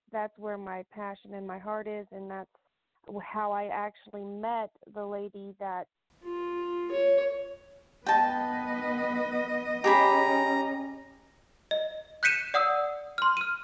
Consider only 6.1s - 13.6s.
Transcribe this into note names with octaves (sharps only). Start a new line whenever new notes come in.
F4
C#5
B3 B4 D#5 G5 A5
C#4 G4 G#4 A#5 B5
D#5
F#6 G6 B6 C#7 D#7 E7
D5 F#5 D#6 E6
C6 F6
F6 D#7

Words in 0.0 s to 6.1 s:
that's where my passion and my heart is, and that's how I actually met the lady that